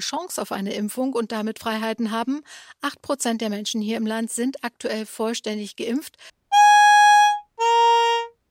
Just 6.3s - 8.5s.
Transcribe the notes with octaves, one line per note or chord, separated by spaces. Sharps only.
G#5
A#4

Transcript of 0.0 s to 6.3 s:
Chance auf eine Impfung und damit Freiheiten haben. Acht Prozent der Menschen hier im Land sind aktuell vollständig geimpft.